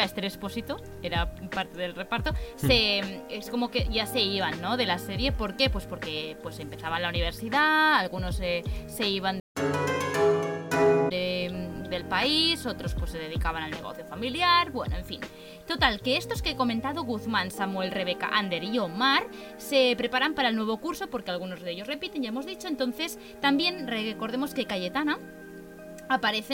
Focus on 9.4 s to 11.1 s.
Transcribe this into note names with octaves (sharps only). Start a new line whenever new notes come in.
F#2 D3 F#3 C#5
B4
C5
C#5
G#2 E3 D5
C#5
F2 C#3 E3 B4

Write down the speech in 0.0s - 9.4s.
Esther Espósito, era parte del reparto, Hmm. se, es como que ya se iban, ¿no? De la serie. ¿Por qué? Pues porque pues empezaban la universidad, algunos eh, se iban